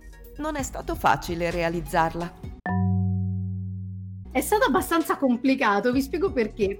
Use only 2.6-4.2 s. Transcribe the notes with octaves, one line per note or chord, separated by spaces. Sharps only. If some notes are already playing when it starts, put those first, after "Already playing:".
G2 F#3